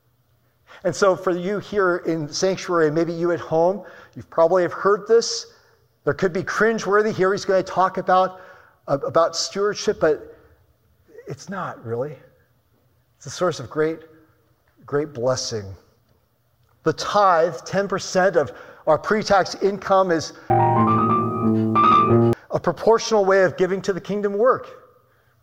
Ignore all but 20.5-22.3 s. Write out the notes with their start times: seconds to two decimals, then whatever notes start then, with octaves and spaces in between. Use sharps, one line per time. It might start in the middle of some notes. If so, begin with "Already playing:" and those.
Already playing: A#2 D#5 F#5 G5
20.59 A#5
20.76 A2 C6
20.87 D6
20.98 D#6
21.09 D6
21.42 A2
21.75 D6
21.84 D#6
21.91 D6
22.09 A#2